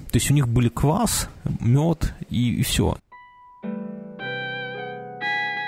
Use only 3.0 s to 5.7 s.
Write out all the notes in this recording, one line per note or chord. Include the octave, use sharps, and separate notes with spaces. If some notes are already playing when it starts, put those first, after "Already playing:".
B5
E3 G3 A3
C3 B4 G5
G#4 F#5
G#5 B6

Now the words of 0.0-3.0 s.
То есть у них были квас, мед и, и все.